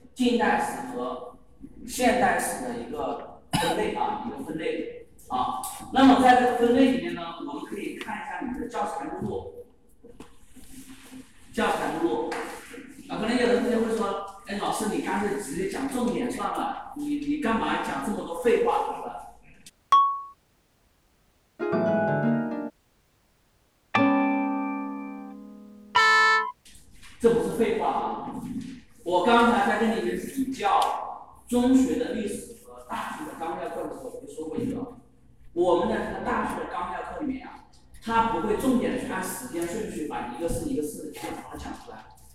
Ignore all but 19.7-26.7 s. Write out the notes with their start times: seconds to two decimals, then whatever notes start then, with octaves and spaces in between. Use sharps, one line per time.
19.92 C#6
21.59 D#4 F4 G#4
21.72 A2 E3 F#3 B3 D6
21.86 G#2 G#5 F#6
22.07 D3
22.23 A#3 D#4 A#4
22.51 D4
23.95 G#3 B3 C#4 G5 A5 D6
25.96 A4 B5 C6